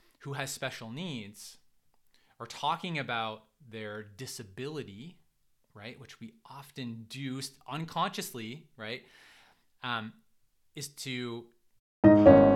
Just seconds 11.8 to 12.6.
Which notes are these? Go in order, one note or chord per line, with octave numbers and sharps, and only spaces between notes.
G#2 D#4 D#5
G#1 C#4 C#5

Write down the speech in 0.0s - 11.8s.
who has special needs, or talking about their disability, right, which we often do unconsciously, right, um, is to